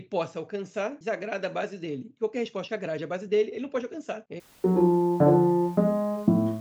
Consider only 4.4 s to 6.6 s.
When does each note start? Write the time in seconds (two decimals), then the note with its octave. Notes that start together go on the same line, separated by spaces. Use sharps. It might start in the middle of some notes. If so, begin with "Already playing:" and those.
4.64 F#3
4.76 F3
5.20 D3
5.27 F3
5.77 G#3
6.27 A2